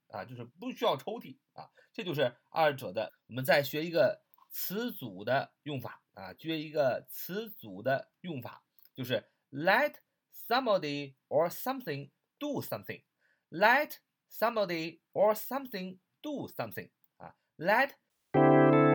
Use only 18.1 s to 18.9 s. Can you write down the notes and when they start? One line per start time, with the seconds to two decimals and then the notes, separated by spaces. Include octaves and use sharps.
18.34 D3 C4 E4 G4
18.73 A4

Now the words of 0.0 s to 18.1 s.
啊，就是不需要抽屉啊，这就是二者的。我们再学一个词组的用法啊，学一个词组的用法，就是 let somebody or something do something。let somebody or something do something 啊，let